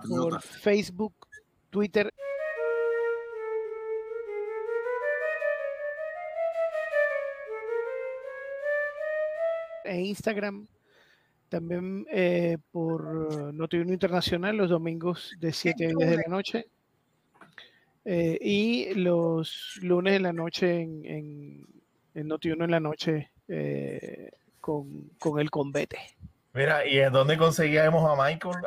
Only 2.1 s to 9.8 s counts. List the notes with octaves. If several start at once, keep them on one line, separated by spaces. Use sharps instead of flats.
C#5
D#5
A#4
A4
G#4
A4
A#4
G#4
A4
A#4
B4
D5
D#5
D5
C#5
D5
D#5
F5
E5
E5
D#5
D5
C#5
A4
A#4
C5
C#5
D5
D#5
E5